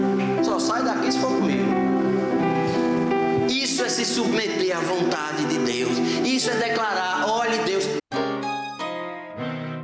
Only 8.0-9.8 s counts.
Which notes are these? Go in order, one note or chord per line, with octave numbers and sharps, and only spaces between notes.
C3 G#3 C#4 A#4 D5 G5
G#5 D#6
F3 D#4 E4 D#5
B2 D#3 C4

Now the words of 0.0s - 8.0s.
Só sai daqui se for comigo. Isso é se submeter à vontade de Deus. Isso é declarar: olhe, Deus,